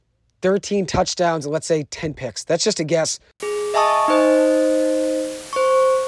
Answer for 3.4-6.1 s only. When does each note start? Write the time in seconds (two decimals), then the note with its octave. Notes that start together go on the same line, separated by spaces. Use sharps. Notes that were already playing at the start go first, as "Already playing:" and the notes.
3.43 G#4
3.74 D#5 E5 G#5 A5 C#6 D#6
4.08 D#4 C5 D#5
5.53 C5 C#6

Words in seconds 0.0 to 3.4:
13 touchdowns and, let's say, 10 picks. That's just a guess